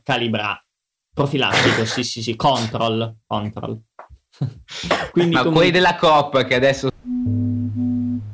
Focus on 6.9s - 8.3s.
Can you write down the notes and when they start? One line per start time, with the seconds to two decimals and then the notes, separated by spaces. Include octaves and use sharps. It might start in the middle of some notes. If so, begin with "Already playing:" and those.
7.04 B3
7.26 G#2
7.74 B3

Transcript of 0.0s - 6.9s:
calibrato. Profilattico, sì, sì, sì, control, control. Quindi Ma comunque... quelli della COP che adesso